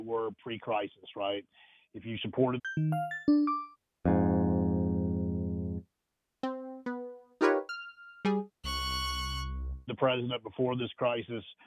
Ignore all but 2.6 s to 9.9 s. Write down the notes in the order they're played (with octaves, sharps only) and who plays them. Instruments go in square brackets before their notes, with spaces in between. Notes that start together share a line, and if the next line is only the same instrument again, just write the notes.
[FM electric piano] G6
D#3
F5
A6
D4
D6
[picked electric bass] F2 G#2
[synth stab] C4
B3
D#4 F4 G4 A#4 B4 C#5
F6
G3 G#4
[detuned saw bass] C2 [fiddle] C#6 F#6